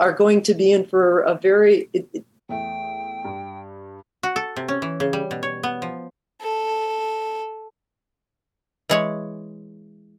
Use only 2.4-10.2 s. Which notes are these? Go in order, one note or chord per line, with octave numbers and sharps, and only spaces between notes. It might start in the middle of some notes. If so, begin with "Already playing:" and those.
E2 A3 G5
G2
F#4
A4
C3
C#4
E3
C#3
G3
B2
C#5
B3
F3
A4
E3 G#3 C#5